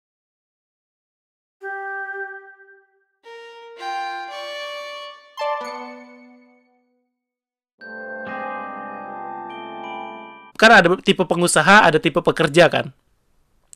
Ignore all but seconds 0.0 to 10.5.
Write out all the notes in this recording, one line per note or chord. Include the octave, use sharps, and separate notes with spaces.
G4
A#4
F4 G5
D5 C#6
D5 A5 C6
B3 C#7
G2 A3 C5 G6
G#3 C4 G#4 D6 A#6
C#2 G3 A5
B3
A3 D7 G7
B5 D7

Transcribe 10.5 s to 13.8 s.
Karena ada tipe pengusaha, ada tipe pekerja kan.